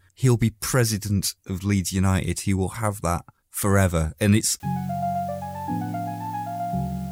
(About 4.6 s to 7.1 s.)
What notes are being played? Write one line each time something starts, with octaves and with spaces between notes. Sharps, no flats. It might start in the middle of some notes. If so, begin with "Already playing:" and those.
F#2 C#3 F#3 G#5
F#5
F5
F5
F5
D5
G#5
A5
A2 F3 B3 D4 G#5
F#5
F5
G#5
A5
G#5
F5
F5
D2 C#3 F#3